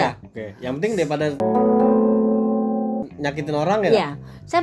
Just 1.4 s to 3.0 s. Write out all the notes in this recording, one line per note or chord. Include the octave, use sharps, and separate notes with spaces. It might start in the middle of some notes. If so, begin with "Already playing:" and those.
Already playing: A2 F#3
B3
C4